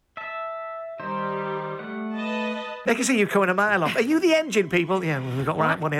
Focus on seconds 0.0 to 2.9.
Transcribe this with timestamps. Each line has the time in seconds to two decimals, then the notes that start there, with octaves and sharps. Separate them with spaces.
0.17 E5 A5
0.99 D#3 G3 D#4 C5
1.79 A3 F#5
2.13 B4 D#5 A5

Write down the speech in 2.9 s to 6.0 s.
They can see you coming a mile off. Are you the engine people? Yeah, well, we've got right money.